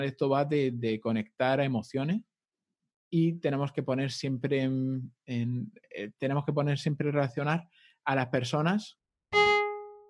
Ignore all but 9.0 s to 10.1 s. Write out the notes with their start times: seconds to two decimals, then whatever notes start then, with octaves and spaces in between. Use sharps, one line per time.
9.33 G#4